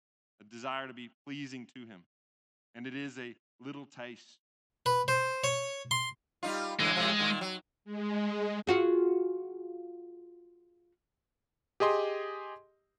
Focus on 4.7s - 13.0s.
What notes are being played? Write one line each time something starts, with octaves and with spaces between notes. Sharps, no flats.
B4
C5
C#5
C6
G3 D#4 F4
A2 D3 E3 G#3
A2 C3 F3
A#2 D#3
F#3
G#3
F4 F#4 G#4
G4 G#4 D#5 C6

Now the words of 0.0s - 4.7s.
a desire to be pleasing to Him. And it is a little taste,